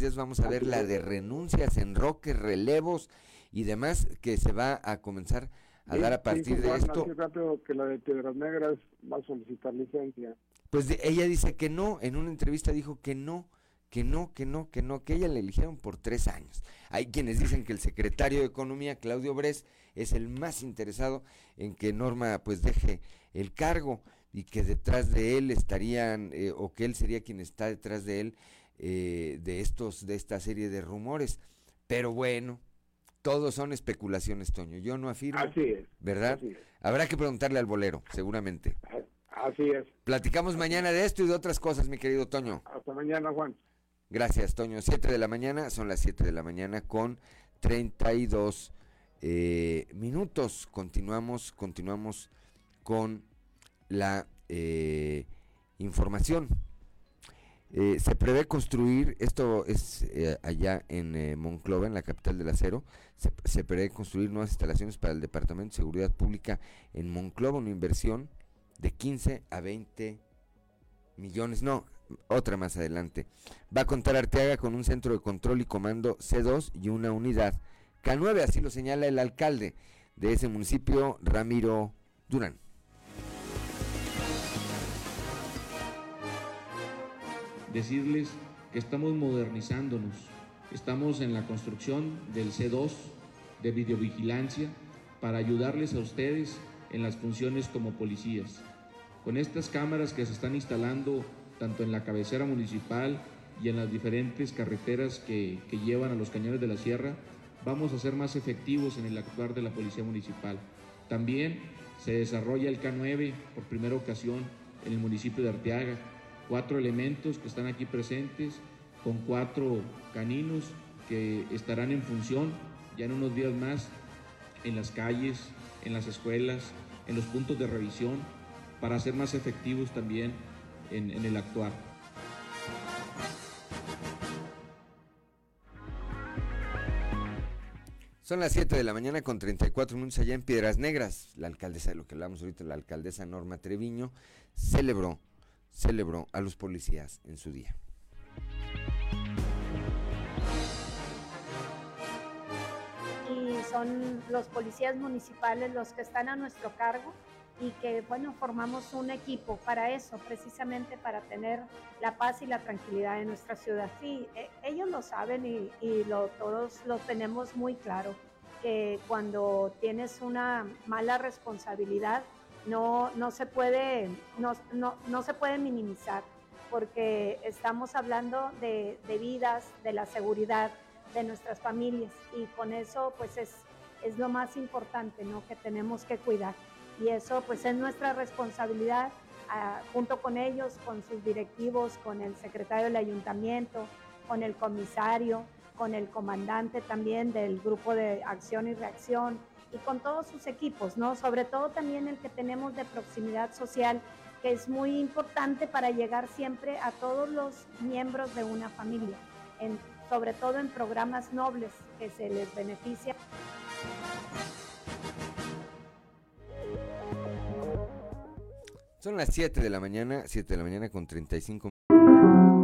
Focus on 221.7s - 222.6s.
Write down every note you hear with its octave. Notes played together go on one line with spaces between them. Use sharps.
E4
C4
F#3